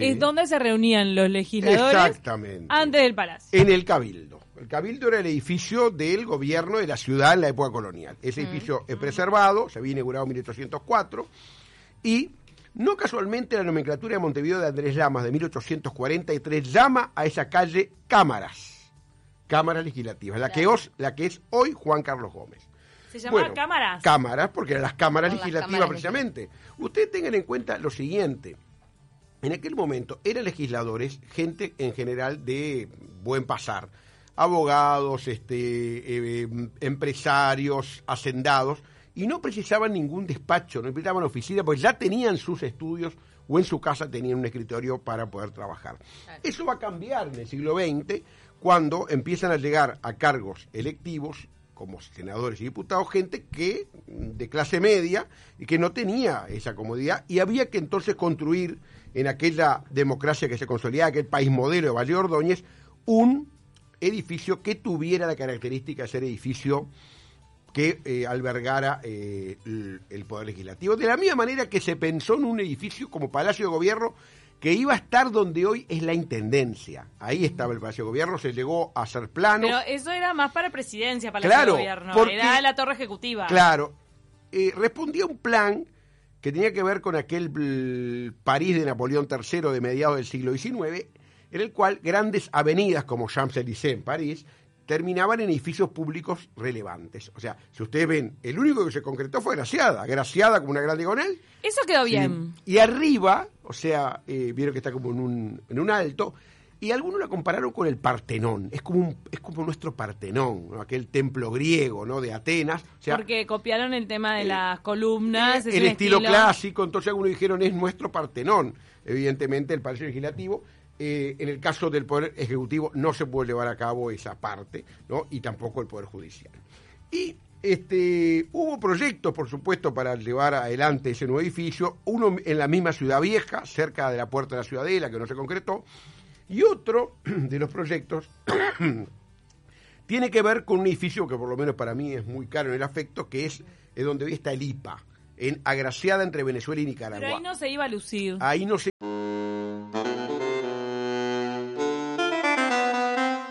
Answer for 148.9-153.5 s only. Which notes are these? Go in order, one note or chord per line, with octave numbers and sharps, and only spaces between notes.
G#2
A2
B2
B2
D3
C3
B2
D3
F4
E4
D4
C4
B3
B3
C4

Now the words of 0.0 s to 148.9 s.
es dónde se reunían los legisladores Exactamente. antes del palacio. En el Cabildo. El Cabildo era el edificio del gobierno de la ciudad en la época colonial. Ese edificio es preservado, se había inaugurado en 1804 y no casualmente la nomenclatura de Montevideo de Andrés Lamas de 1843 llama a esa calle Cámaras, Cámaras Legislativas, la que, os- la que es hoy Juan Carlos Gómez. ¿Se llamaba Bueno, cámaras? Cámaras, porque eran las cámaras Por las legislativas cámaras precisamente. Ustedes tengan en cuenta lo siguiente. En aquel momento eran legisladores, gente en general de buen pasar, abogados, este, eh, empresarios, hacendados, y no precisaban ningún despacho, no necesitaban oficina, pues ya tenían sus estudios o en su casa tenían un escritorio para poder trabajar. Eso va a cambiar en el siglo XX cuando empiezan a llegar a cargos electivos como senadores y diputados, gente que de clase media y que no tenía esa comodidad y había que entonces construir en aquella democracia que se consolidaba, aquel país modelo de Valle Ordóñez, un edificio que tuviera la característica de ser edificio que eh, albergara eh, el, el Poder Legislativo. De la misma manera que se pensó en un edificio como Palacio de Gobierno que iba a estar donde hoy es la Intendencia. Ahí estaba el Palacio de Gobierno, se llegó a hacer plano. Pero eso era más para presidencia, para Claro, el gobierno. porque- Era la torre ejecutiva. Claro, eh, respondía a un plan que tenía que ver con aquel bl- París de Napoleón III de mediados del siglo XIX, en el cual grandes avenidas como Champs-Élysées en París terminaban en edificios públicos relevantes. O sea, si ustedes ven, el único que se concretó fue Graciada, Graciada como una gran diagonal, Eso quedó bien. y arriba, o sea, eh, vieron que está como en un, en un alto, y algunos la compararon con el Partenón. Es como, un- es como nuestro Partenón, ¿no? aquel templo griego ¿no? de Atenas. O sea, porque copiaron el tema de las columnas. es el un estilo, clásico, entonces algunos dijeron es nuestro Partenón, evidentemente el Palacio Legislativo. Eh, en el caso del Poder Ejecutivo no se puede llevar a cabo esa parte, ¿no? y tampoco el Poder Judicial. Y este, hubo proyectos, por supuesto, para llevar adelante ese nuevo edificio, uno en la misma Ciudad Vieja, cerca de la Puerta de la Ciudadela, que no se concretó, Y otro de los proyectos tiene que ver con un edificio que por lo menos para mí es muy caro en el afecto, que es, es donde hoy está el IPA, en agraciada entre Venezuela y Nicaragua. Pero ahí no se iba a lucir. Ahí no se